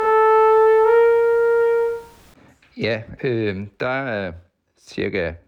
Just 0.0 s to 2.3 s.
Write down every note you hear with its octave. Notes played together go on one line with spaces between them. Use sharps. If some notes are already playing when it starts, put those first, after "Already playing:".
Already playing: A4
A#4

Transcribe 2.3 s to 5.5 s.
Ja, øh, der er cirka